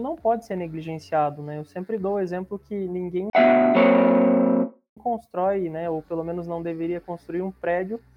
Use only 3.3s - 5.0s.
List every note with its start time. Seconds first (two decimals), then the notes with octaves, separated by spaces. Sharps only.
3.35 D2 B2 F#3 E5 F#5
3.75 F#3 A#3 C4 C#5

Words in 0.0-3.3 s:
não pode ser negligenciado, né? Eu sempre dou o exemplo que ninguém